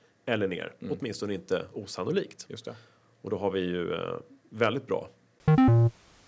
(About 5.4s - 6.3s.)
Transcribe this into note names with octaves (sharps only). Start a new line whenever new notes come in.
D#3
C4
A#2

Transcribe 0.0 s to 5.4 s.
eller ner. Åtminstone inte osannolikt. Just det. Och då har vi ju eh, väldigt bra